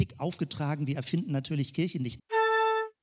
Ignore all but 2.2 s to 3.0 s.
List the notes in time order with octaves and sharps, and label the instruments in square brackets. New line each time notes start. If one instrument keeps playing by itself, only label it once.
[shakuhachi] A4 [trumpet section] A5